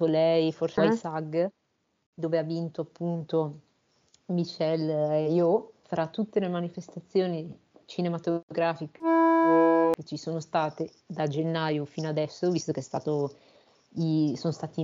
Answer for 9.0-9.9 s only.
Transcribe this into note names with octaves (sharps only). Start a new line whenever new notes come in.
E4
E3